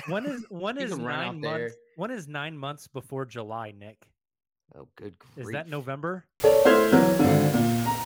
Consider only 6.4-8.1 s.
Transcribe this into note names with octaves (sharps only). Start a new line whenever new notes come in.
A4 A#4 C#5 D5
A3 E4 C5 C6 F6 G#6
E3 F#3
G#1 D3
A#2
A#5